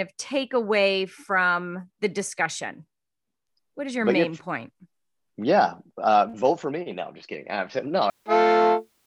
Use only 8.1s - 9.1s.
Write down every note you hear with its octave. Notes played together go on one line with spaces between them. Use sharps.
A3 F4 A4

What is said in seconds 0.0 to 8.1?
of take away from the discussion? What is your main if, point? Yeah, uh, vote for me. No, I'm just kidding. I'm, no,